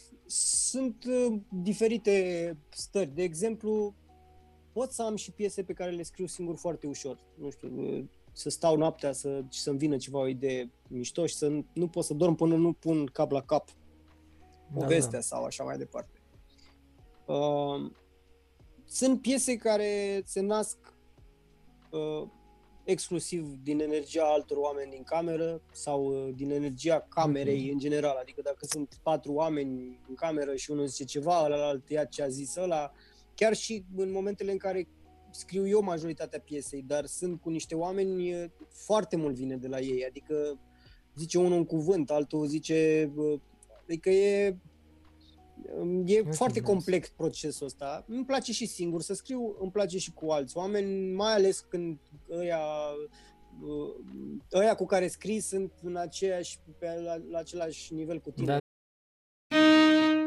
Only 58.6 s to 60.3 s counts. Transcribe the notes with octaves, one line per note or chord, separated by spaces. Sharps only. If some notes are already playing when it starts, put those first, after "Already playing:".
D#4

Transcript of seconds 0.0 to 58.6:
sunt uh, diferite stări. De exemplu, pot să am și piese pe care le scriu singur foarte ușor. Nu știu, uh, să stau noaptea să, și să-mi vină ceva o idee mișto și să nu pot să dorm până nu pun cap la cap povestea da, da. sau așa mai departe. Uh, sunt piese care se nasc uh, exclusiv din energia altor oameni din cameră sau uh, din energia camerei mm-hmm. în general. Adică dacă sunt patru oameni în cameră și unul zice ceva, ălalt ia ce a zis ăla, chiar și în momentele în care scriu eu majoritatea piesei, dar sunt cu niște oameni, uh, foarte mult vine de la ei. Adică zice unul un cuvânt, altul zice... Uh, adică e E foarte complex procesul ăsta. Îmi place și singur să scriu, îmi place și cu alți oameni, mai ales când ăia, uh, ăia cu care scrii sunt în aceeași, pe, la, la același nivel cu tine, da,